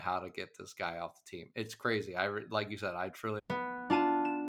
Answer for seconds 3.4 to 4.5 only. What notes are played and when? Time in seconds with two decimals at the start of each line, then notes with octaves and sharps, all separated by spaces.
3.50 B3
3.90 D4 F4 A5 D#7
4.25 E7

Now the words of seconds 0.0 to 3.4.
how to get this guy off the team. It's crazy. I like you said, I truly